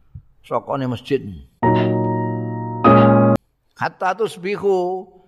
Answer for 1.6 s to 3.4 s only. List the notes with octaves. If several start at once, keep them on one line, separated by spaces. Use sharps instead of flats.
A#2 F#3 D#4 A#5
A#2 G#3 C#4 D#6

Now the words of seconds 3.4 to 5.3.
Hatta tusbihu